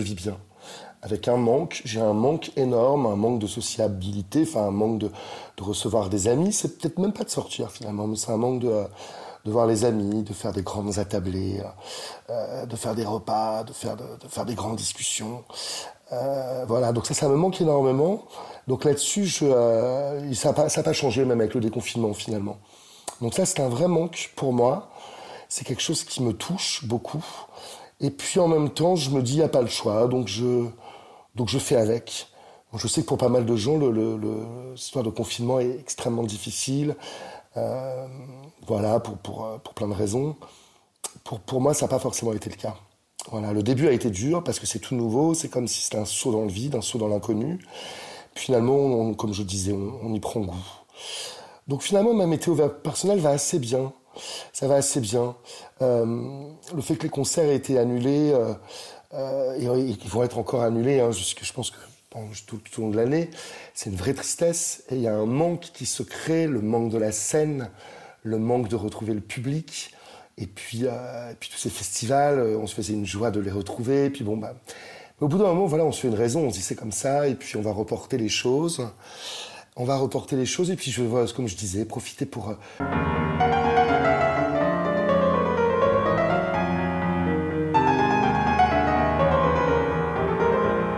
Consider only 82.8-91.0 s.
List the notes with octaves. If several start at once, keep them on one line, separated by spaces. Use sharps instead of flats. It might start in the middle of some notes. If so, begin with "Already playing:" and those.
Already playing: F1 C#3 F5
D#2
D#2
A#3 F#5
G5
A#3 G#5
F#5
C#3 F5
E5
C#3
E5
D3 E5
D5
F3 D#5
G#3 D5
D5
F2 C#5
C5
A3 B4
B4
A3 A#4
C5
G#1 C#5
C#5
E3 D#5
E5
F#3 F5
F2 G#5
F#3
F2
D#3
D#3
C3 A5
G#5
G#3 G#5
G#5
D#2 G5
G#5
D#2 G#5
F#5
D3 E5
D#5
D#2
E2 C#5
C5
C#3 B4
B4
C#3 A#4
E2
A#1 G4
A4
G#3 A#4
C5
A#1